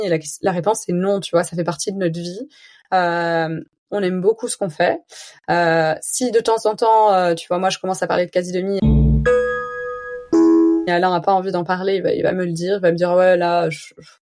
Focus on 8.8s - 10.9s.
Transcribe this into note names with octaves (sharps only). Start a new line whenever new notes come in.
B1 D3 A3
B4 D#6 G#6
E4 G#4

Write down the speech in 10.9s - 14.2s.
et Alain n'a pas envie d'en parler, il va, il va, me le dire, il va me dire ouais là, je,